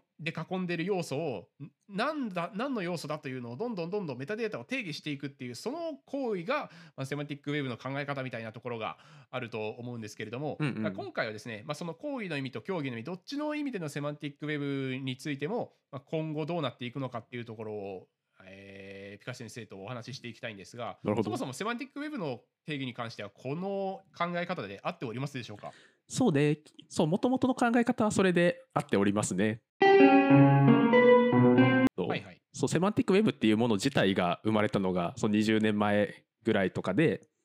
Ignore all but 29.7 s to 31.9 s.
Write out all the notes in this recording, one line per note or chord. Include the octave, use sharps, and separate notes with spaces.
G4
C#4
C#3
A#3
B4
B2
C4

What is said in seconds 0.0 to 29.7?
で囲んでる要素をんなんだ何の要素だというのをどんどんどんどんメタデータを定義していくっていうその行為が、まあ、セマティックウェブの考え方みたいなところがあると思うんですけれども、うんうん。まあ今回はですね、まあ、その行為の意味と競技の意味どっちの意味でのセマンティックウェブについても、まあ、今後どうなっていくのかっていうところを、えーピカシ先生とお話ししていきたいんですがそもそもセマンティックウェブの定義に関してはこの考え方で合っておりますでしょうか？そうで、そう、もともとの考え方はそれであっておりますね。